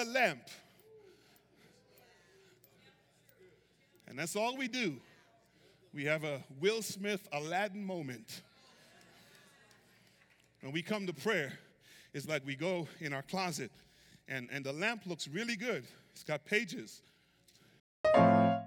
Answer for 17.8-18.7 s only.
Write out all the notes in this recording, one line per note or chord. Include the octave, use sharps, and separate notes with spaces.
D#5
A2 F3 A3 C4 C#5 F5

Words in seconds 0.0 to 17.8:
lamp. And that's all we do. We have a Will Smith Aladdin moment. When we come to prayer, it's like we go in our closet and, and the lamp looks really good. It's got pages.